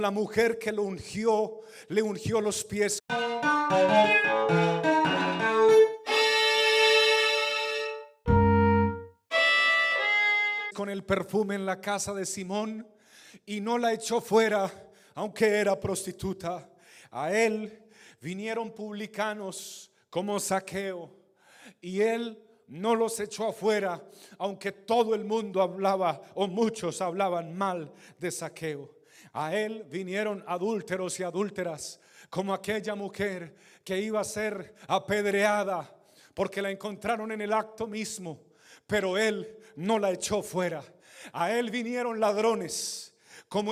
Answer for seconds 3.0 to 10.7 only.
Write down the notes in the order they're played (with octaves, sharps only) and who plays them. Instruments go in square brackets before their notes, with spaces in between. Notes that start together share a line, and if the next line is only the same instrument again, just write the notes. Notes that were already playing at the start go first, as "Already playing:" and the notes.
[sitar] A#3
D4
F#3
G#3
G#4
A2
E3
D#4
F2
A3
A4
[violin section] A4 D5 E6 F6 A6 A#6
[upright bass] F#2 G#3 [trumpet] A#4
[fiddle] D5 E5
G#4